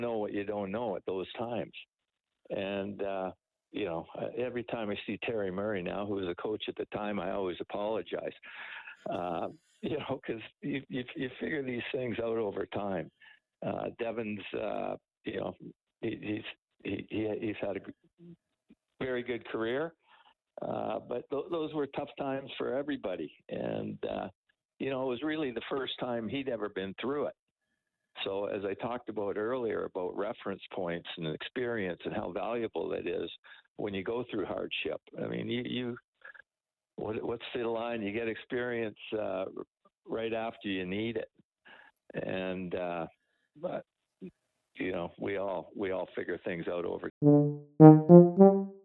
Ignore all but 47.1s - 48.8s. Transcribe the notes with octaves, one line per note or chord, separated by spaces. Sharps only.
D3
D#3
F3
G3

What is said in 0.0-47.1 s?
know what you don't know at those times, and uh, you know every time I see Terry Murray now, who was a coach at the time, I always apologize. Uh, you know, because you, you, you figure these things out over time. Uh, Devan's, uh, you know, he, he's he, he, he's had a very good career Uh, but th- those were tough times for everybody, and uh, you know it was really the first time he'd ever been through it. So as I talked about earlier about reference points and experience and how valuable that is when you go through hardship. I mean, you, you what, what's the line? You get experience uh, right after you need it, and uh, but you know we all we all figure things out over